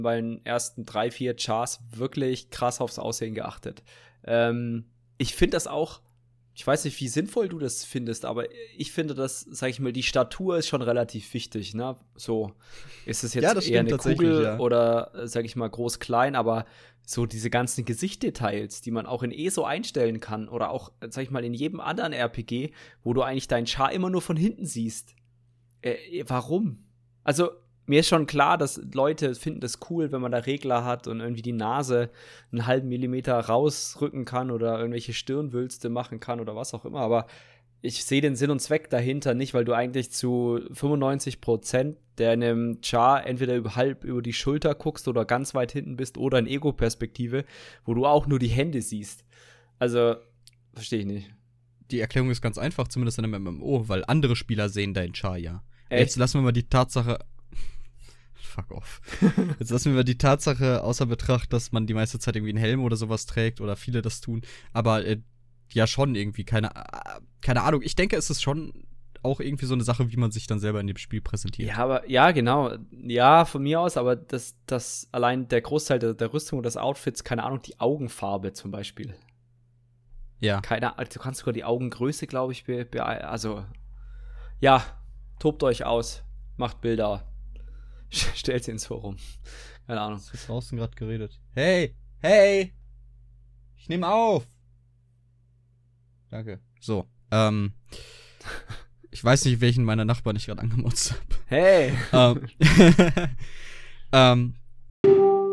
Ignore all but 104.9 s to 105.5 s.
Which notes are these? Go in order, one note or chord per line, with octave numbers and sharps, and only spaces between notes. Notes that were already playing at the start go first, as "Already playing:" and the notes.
G4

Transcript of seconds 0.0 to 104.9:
meinen ersten drei, vier Chars wirklich krass aufs Aussehen geachtet. Ähm, ich finde das auch, ich weiß nicht, wie sinnvoll du das findest, aber ich finde das, sag ich mal, die Statur ist schon relativ wichtig, ne? So, ist es jetzt ja, eher eine Kugel ja. oder, sag ich mal, groß-klein, aber so diese ganzen Gesichtdetails, die man auch in ESO einstellen kann oder auch, sag ich mal, in jedem anderen RPG, wo du eigentlich deinen Char immer nur von hinten siehst äh, warum? Also, mir ist schon klar, dass Leute finden das cool, wenn man da Regler hat und irgendwie die Nase einen halben Millimeter rausrücken kann oder irgendwelche Stirnwülste machen kann oder was auch immer. Aber ich sehe den Sinn und Zweck dahinter nicht, weil du eigentlich zu 95 Prozent deinem Char entweder über, halb über die Schulter guckst oder ganz weit hinten bist oder in Ego-Perspektive, wo du auch nur die Hände siehst. Also, verstehe ich nicht. Die Erklärung ist ganz einfach, zumindest in einem MMO, weil andere Spieler sehen deinen Char ja. Echt? Jetzt lassen wir mal die Tatsache. Fuck off. Jetzt lassen wir mal die Tatsache außer Betracht, dass man die meiste Zeit irgendwie einen Helm oder sowas trägt oder viele das tun. Aber äh, ja, schon irgendwie, keine, äh, keine Ahnung. Ich denke, es ist schon auch irgendwie so eine Sache, wie man sich dann selber in dem Spiel präsentiert. Ja, aber ja, genau. Ja, von mir aus, aber das, das allein der Großteil der, der Rüstung und des Outfits, keine Ahnung, die Augenfarbe zum Beispiel. Ja. Keine Ahnung, du kannst sogar die Augengröße, glaube ich, be, be, also ja, Tobt euch aus, macht Bilder, stellt sie ins Forum. Keine Ahnung. Du hast draußen gerade geredet. Hey, hey, ich nehme auf. Danke. So, ähm, ich weiß nicht, welchen meiner Nachbarn ich gerade angemotzt habe. Hey. ähm, ähm,